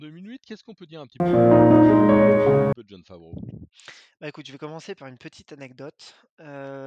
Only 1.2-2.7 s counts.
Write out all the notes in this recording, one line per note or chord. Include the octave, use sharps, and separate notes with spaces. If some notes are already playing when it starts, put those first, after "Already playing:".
Already playing: F3
A#2
D#4
D#4
G#3
C#5
G#3
C#3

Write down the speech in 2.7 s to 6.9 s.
peu de Jon Favreau? Bah, écoute, je vais commencer par une petite anecdote,